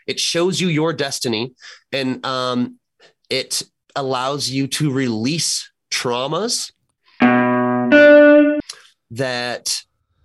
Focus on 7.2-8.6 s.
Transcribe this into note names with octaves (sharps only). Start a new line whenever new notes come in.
B2
D4